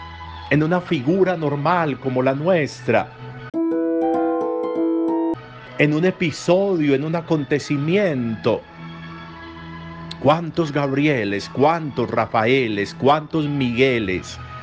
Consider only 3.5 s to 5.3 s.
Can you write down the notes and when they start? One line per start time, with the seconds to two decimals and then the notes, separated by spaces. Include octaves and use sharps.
3.54 E4
3.71 B4
4.01 G5
4.14 F4
4.41 A4
4.63 C6
4.75 E4
5.08 A#5